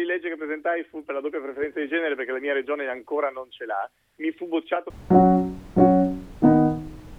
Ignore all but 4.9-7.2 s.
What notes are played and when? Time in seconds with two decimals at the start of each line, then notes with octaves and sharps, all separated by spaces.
5.10 F#3 C#4 F#4
5.76 F#3 C#4 F#4
6.42 D#3 B3 D#4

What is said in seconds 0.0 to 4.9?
legge che presentai fu per la doppia preferenza di genere perché la mia regione ancora non ce l'ha mi fu bocciato